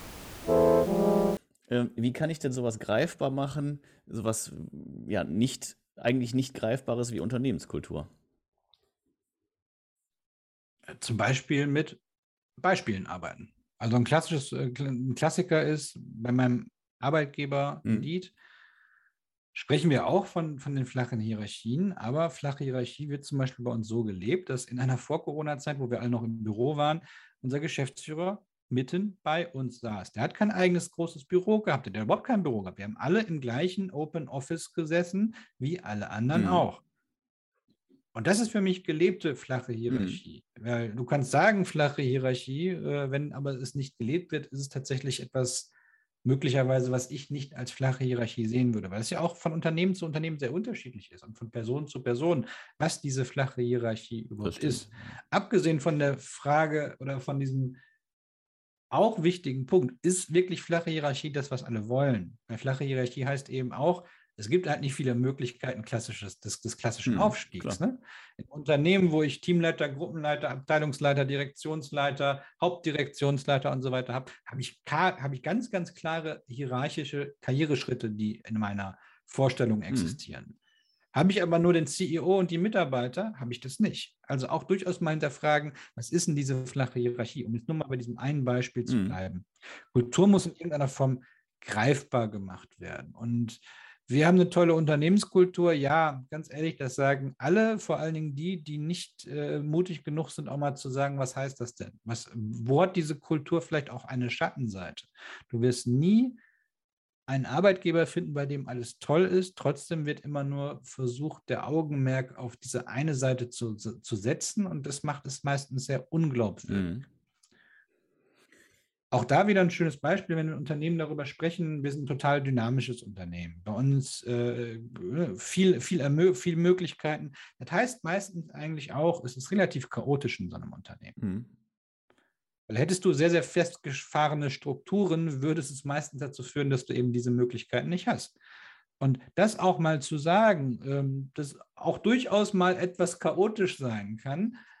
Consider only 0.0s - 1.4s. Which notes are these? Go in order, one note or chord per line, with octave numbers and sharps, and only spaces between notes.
E2 E4 A4 C5
F3 G3 G#3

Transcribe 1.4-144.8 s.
Ähm, wie kann ich denn sowas greifbar machen? Sowas, ja, nicht, eigentlich nicht greifbares wie Unternehmenskultur? Zum Beispiel mit Beispielen arbeiten. Also ein klassisches, äh, ein Klassiker ist bei meinem Arbeitgeber mhm. Indeed, sprechen wir auch von, von den flachen Hierarchien, aber flache Hierarchie wird zum Beispiel bei uns so gelebt, dass in einer Vor-Corona-Zeit, wo wir alle noch im Büro waren, unser Geschäftsführer mitten bei uns saß. Der hat kein eigenes großes Büro gehabt, der hat überhaupt kein Büro gehabt. Wir haben alle im gleichen Open Office gesessen, wie alle anderen mhm. auch. Und das ist für mich gelebte flache Hierarchie. Mhm. Weil du kannst sagen, flache Hierarchie, äh, wenn aber es nicht gelebt wird, ist es tatsächlich etwas möglicherweise, was ich nicht als flache Hierarchie sehen würde, weil es ja auch von Unternehmen zu Unternehmen sehr unterschiedlich ist und von Person zu Person, was diese flache Hierarchie überhaupt ist. Abgesehen von der Frage oder von diesem auch wichtigen Punkt, ist wirklich flache Hierarchie das, was alle wollen? Weil flache Hierarchie heißt eben auch, es gibt halt nicht viele Möglichkeiten klassisches, des, des klassischen hm, Aufstiegs. Ne? In Unternehmen, wo ich Teamleiter, Gruppenleiter, Abteilungsleiter, Direktionsleiter, Hauptdirektionsleiter und so weiter habe, habe ich, hab ich ganz, ganz klare hierarchische Karriereschritte, die in meiner Vorstellung hm. existieren. Hm. Habe ich aber nur den CEO und die Mitarbeiter, habe ich das nicht. Also auch durchaus mal hinterfragen, was ist denn diese flache Hierarchie, um jetzt nur mal bei diesem einen Beispiel zu hm. bleiben. Kultur muss in irgendeiner Form greifbar gemacht werden. Und wir haben eine tolle Unternehmenskultur. Ja, ganz ehrlich, das sagen alle, vor allen Dingen die, die nicht äh, mutig genug sind, auch mal zu sagen, was heißt das denn? Was, wo hat diese Kultur vielleicht auch eine Schattenseite? Du wirst nie einen Arbeitgeber finden, bei dem alles toll ist. Trotzdem wird immer nur versucht, der Augenmerk auf diese eine Seite zu, zu setzen und das macht es meistens sehr unglaubwürdig. Mhm. Auch da wieder ein schönes Beispiel, wenn Unternehmen darüber sprechen, wir sind ein total dynamisches Unternehmen. Bei uns äh, viel, viel, viel Möglichkeiten. Das heißt meistens eigentlich auch, es ist relativ chaotisch in so einem Unternehmen. Mhm. Weil hättest du sehr, sehr festgefahrene Strukturen, würde es meistens dazu führen, dass du eben diese Möglichkeiten nicht hast. Und das auch mal zu sagen, ähm, dass auch durchaus mal etwas chaotisch sein kann,